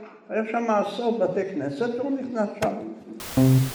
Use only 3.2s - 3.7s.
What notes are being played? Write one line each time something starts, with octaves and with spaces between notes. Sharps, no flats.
C3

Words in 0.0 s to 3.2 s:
היה שם עשרות בתי כנסת והוא נכנס שם.